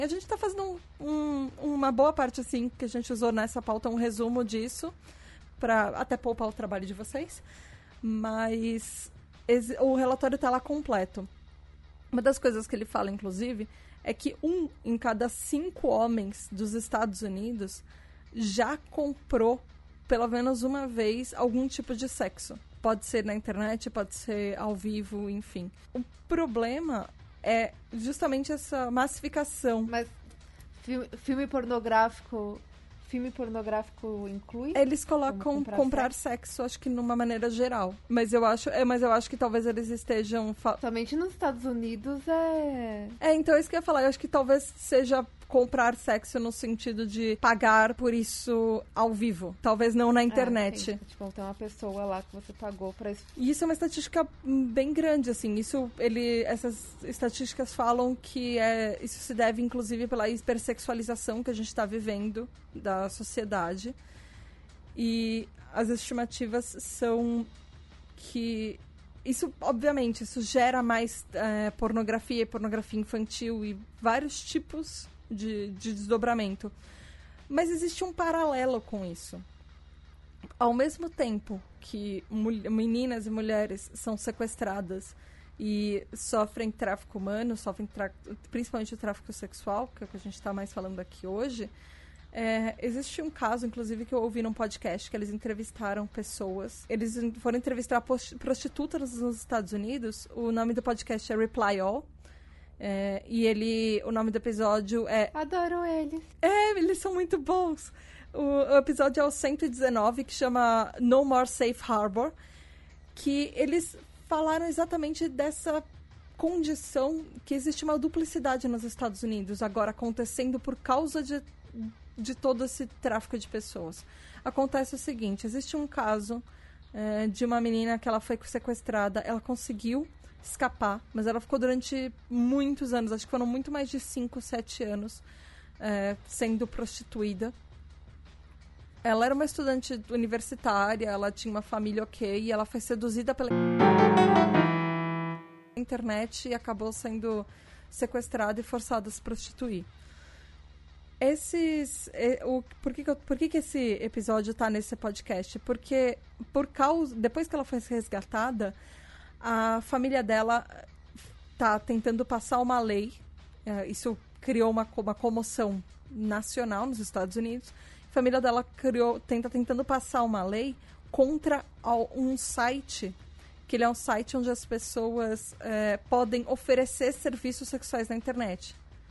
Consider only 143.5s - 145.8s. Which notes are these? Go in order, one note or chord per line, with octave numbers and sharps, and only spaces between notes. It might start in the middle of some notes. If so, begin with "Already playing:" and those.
Already playing: A#2 F3
G#2 D#3 F#3 G4 A4
G4 A4
F#4 G#4
G4
E4 F#4
E3 D#4 F4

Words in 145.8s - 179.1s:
internet e acabou sendo sequestrada e forçada a se prostituir. Esses. O, por que, por que, que esse episódio está nesse podcast? Porque, por causa. Depois que ela foi resgatada, a família dela está tentando passar uma lei. É, isso criou uma, uma comoção nacional nos Estados Unidos. A família dela criou, tenta tentando passar uma lei contra um site que ele é um site onde as pessoas é, podem oferecer serviços sexuais na internet.